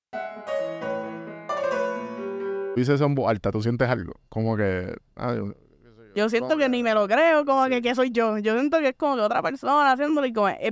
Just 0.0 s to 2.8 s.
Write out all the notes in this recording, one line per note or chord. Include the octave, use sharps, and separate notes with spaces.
G#3 E5 F#5
G#3
C#5 D#5
E3
A2 B4 C#5
E3
G#3
F3 D5
C#5
C5
A3 B4 C#5
A#2
G3
G3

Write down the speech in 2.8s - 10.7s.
dices eso en voz alta, tú sientes algo. Como que. ah, yo, Yo siento que ni me lo creo, como que, que soy yo. Yo siento que es como que otra persona haciéndolo y como, es